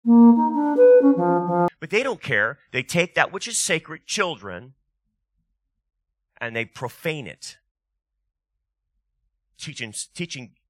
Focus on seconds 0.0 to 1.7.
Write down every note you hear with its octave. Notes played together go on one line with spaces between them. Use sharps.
A#3
D#4
D4
B4
C#4
F3
F3